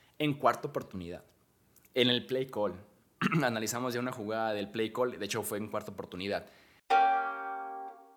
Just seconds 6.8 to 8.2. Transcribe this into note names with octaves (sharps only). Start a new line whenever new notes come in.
A#3 C#4 G4